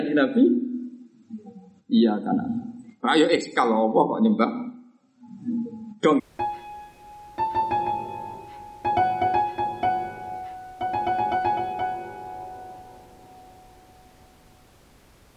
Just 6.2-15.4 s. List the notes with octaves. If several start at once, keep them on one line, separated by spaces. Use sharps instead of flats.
G#5
A5
A5
G#5
G#5
G#5
F#5
F#5
G#5
G#5
F#5
F#5
G#5
F#5
G#5
F#5
G#5
F#5
F#5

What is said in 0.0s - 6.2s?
Nabi. Iya kana. Ayo eh kalau Allah kok nyembah dong